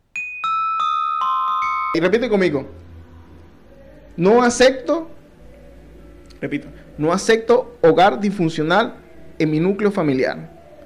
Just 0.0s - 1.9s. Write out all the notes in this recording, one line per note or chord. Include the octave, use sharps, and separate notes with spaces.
D#7
E6
D#6
C6
D#6
C#7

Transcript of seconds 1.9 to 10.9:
Y repite conmigo. No acepto, repito, no acepto hogar disfuncional en mi núcleo familiar.